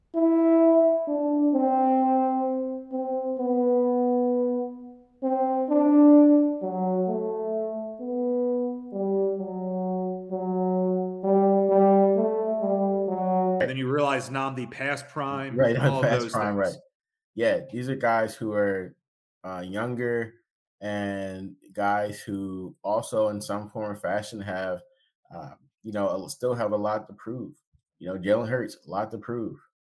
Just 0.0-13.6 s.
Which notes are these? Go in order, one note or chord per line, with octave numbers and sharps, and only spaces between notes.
E4
D4
C4
C4
B3
C4
D4
F#3
A3
B3
G3
F#3
F#3
G3
G3
A3
G3
F#3